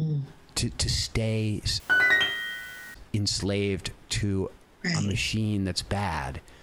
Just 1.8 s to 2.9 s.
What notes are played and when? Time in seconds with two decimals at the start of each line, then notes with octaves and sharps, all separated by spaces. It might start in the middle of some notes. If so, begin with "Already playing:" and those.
1.90 F#6
2.00 B6
2.10 A#6
2.21 G7